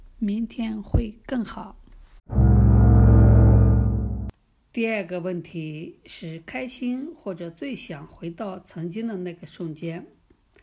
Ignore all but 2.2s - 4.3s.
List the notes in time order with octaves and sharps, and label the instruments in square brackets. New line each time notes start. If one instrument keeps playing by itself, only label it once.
[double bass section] G1 C2 A2